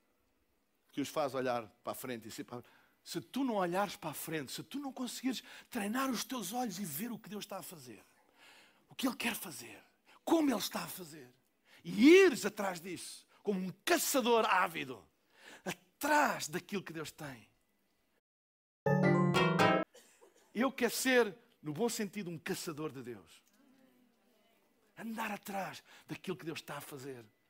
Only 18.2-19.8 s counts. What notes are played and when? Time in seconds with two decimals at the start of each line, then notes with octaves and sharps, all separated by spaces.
18.86 D3 F#3 G#4 A5
19.03 F3 D4 G4 F5 B6
19.14 C5
19.34 E3 F#3 F#4 A#4 C5
19.59 C4 D#4 E4 G#4 A4 C5 G5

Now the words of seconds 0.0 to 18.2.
que os faz olhar para a frente e para se tu não olhares para a frente, se tu não conseguires treinar os teus olhos e ver o que Deus está a fazer, o que Ele quer fazer, como Ele está a fazer, e ires atrás disso, como um caçador ávido, atrás daquilo que Deus tem.